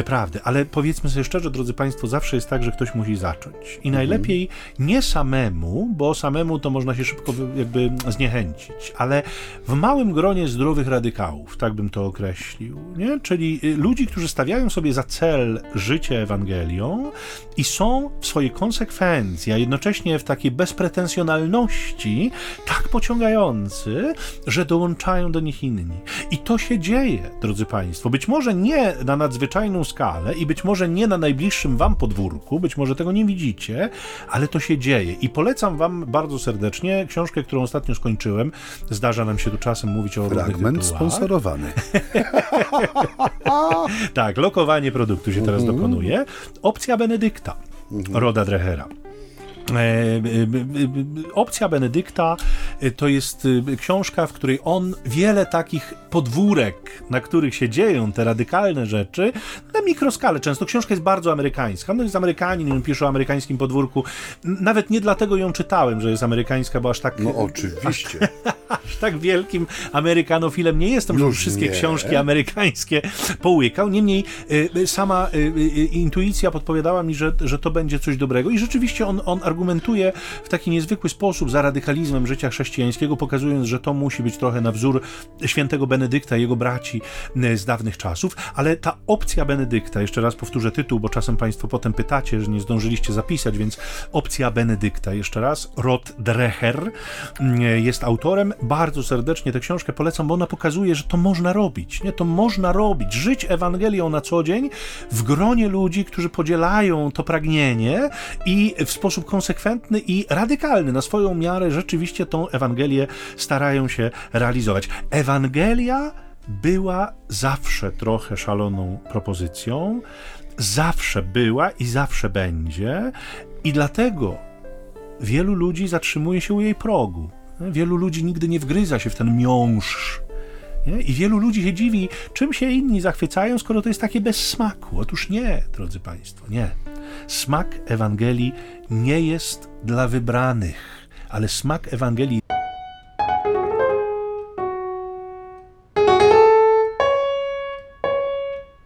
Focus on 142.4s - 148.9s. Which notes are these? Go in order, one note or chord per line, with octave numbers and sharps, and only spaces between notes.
F#5
G#5
F#5
G#4
F#4
G#4
A4
C5
G#4
F#4
G#4
F#4
G#4
A4
C#5
C#5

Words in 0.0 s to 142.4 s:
prawdy. Ale powiedzmy sobie szczerze, drodzy Państwo, zawsze jest tak, że ktoś musi zacząć. I najlepiej nie samemu, bo samemu to można się szybko jakby zniechęcić, ale w małym gronie zdrowych radykałów, tak bym to określił. Nie? Czyli y, ludzi, którzy stawiają sobie za cel życie Ewangelią i są w swojej konsekwencji, a jednocześnie w takiej bezpretensjonalności tak pociągający, że dołączają do nich inni. I to się dzieje, drodzy Państwo. Być może nie na nadzwyczajną skalę i być może nie na najbliższym Wam podwórku, być może tego nie widzicie, ale to się dzieje. I polecam Wam bardzo serdecznie książkę, którą ostatnio skończyłem. Zdarza nam się tu czasem mówić o Fragment sponsorowany. tak, lokowanie produktu się teraz mhm. dokonuje. Opcja Benedykta, mhm. Roda Drechera. E, e, e, opcja Benedykta to jest książka, w której on wiele takich podwórek, na których się dzieją te radykalne rzeczy, na mikroskalę często. Książka jest bardzo amerykańska. No jest Amerykanin, on pisze o amerykańskim podwórku. Nawet nie dlatego ją czytałem, że jest amerykańska, bo aż tak... No oczywiście. Aż, aż tak wielkim amerykanofilem nie jestem, że wszystkie nie. książki amerykańskie połykał. Niemniej sama intuicja podpowiadała mi, że, że to będzie coś dobrego i rzeczywiście on, on argumentuje w taki niezwykły sposób za radykalizmem życia chrześcijańskiego, pokazując, że to musi być trochę na wzór świętego Benedykta i jego braci z dawnych czasów, ale ta opcja Benedykta, jeszcze raz powtórzę tytuł, bo czasem Państwo potem pytacie, że nie zdążyliście zapisać, więc opcja Benedykta, jeszcze raz, Rod Dreher jest autorem. Bardzo serdecznie tę książkę polecam, bo ona pokazuje, że to można robić, nie? To można robić, żyć Ewangelią na co dzień w gronie ludzi, którzy podzielają to pragnienie i w sposób konsekwentny i radykalny na swoją miarę rzeczywiście tą Ewangelię starają się realizować. Ewangelia była zawsze trochę szaloną propozycją, zawsze była i zawsze będzie, i dlatego wielu ludzi zatrzymuje się u jej progu. Wielu ludzi nigdy nie wgryza się w ten miąższ. Nie? I wielu ludzi się dziwi, czym się inni zachwycają, skoro to jest takie bez smaku. Otóż nie, drodzy Państwo, nie. Smak Ewangelii nie jest dla wybranych, ale smak Ewangelii